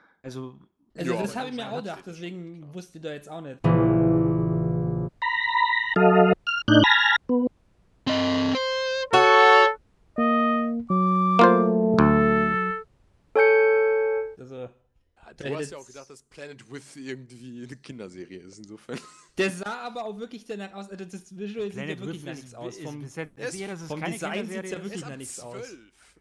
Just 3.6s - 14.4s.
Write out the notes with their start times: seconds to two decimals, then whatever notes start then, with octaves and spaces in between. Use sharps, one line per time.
3.64 A#1 C#3 E3
5.22 A#5 B5
5.96 F#3 A4 D#5 F5
6.47 F6
6.68 A2 D4 D#4 F#6 G6
6.84 G#5 A5 B5 F6 A#6
7.29 B3
8.07 C4 D#5
8.55 C5
9.13 F#4 A4 C#5
10.18 A#3 D#5
10.90 F#3 D6
11.39 A3 A#3 F4 C5
11.99 D2 A4
13.36 A4 C#5 G#5 G6 C#7